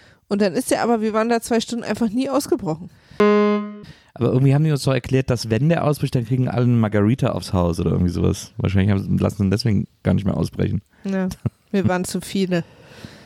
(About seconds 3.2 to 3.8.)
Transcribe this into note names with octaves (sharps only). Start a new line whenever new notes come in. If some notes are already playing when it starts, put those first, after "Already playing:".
Already playing: G#3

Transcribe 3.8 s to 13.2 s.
Aber irgendwie haben die uns doch erklärt, dass wenn der ausbricht, dann kriegen alle eine Margarita aufs Haus oder irgendwie sowas. Wahrscheinlich haben, lassen sie ihn deswegen gar nicht mehr ausbrechen. Ja, wir waren zu viele.